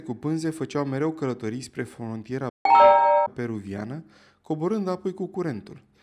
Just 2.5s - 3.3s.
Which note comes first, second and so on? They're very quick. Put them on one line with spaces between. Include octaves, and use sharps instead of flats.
G5 A#5 E6 D5